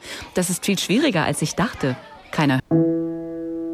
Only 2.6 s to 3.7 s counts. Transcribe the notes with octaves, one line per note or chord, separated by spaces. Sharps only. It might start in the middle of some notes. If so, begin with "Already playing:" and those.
E3